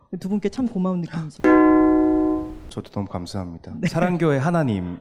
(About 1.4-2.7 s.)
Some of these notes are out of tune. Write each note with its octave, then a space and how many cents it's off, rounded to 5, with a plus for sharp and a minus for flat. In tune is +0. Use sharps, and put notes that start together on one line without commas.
D#4 +0 F#4 +0 B4 +30